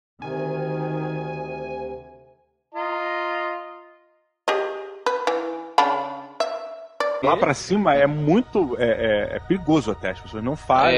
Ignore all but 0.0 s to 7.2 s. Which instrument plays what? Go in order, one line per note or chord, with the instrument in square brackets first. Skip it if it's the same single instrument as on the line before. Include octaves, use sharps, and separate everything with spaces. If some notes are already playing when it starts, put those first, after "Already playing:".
[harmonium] D2 C3 [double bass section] D#3 [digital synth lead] G#5
[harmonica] F4 D#5 A#5
[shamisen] G4 G#4 D#5
B4
E3
C#3 D4 B5
E5
D5